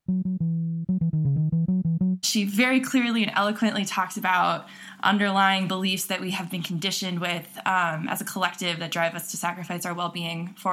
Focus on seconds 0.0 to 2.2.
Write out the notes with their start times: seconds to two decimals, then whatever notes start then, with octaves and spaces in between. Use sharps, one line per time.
0.08 F#3
0.25 F#3
0.40 E3
0.89 F#3
1.01 E3
1.13 D#3
1.25 C#3
1.36 D#3
1.52 E3
1.68 F#3
1.85 E3
2.01 F#3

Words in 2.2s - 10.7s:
she very clearly and eloquently talks about underlying beliefs that we have been conditioned with um, as a collective that drive us to sacrifice our well-being for